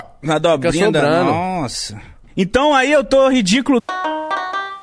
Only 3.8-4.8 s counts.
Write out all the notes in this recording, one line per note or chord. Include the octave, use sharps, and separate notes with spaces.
F#4
D#4
G4
F#4
G4